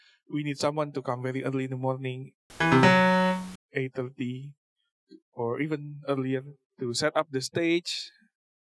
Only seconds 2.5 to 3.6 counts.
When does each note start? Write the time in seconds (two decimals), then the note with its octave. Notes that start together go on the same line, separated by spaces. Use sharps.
2.60 E3
2.72 C3
2.83 F#3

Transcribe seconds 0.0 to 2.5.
we need someone to come very early in the morning